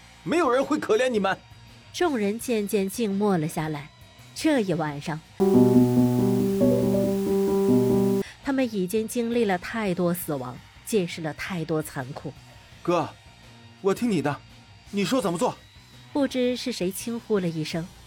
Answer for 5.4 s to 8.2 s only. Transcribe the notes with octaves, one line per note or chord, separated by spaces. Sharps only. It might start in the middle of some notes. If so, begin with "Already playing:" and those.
Already playing: G3 F#4
B2
B2
B2
G3
G3
B2 C#5
B4
C#5
G3
D5
G3
G3
G3
B2
G3